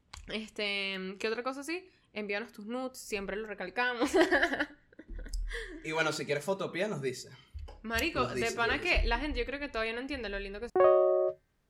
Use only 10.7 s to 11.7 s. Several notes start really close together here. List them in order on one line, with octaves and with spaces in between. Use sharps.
F#4 C#5 D#5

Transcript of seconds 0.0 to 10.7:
Este. ¿Qué otra cosa sí? Envíanos tus nudes, siempre lo recalcamos. Y bueno, si quieres fotopía, nos dice. Marico, de pana que la gente yo creo que todavía no entiende lo lindo que